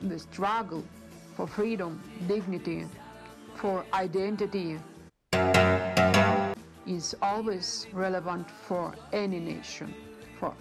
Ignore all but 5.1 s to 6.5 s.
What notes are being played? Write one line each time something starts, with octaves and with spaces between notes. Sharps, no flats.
F#2
F#2
F#2
G2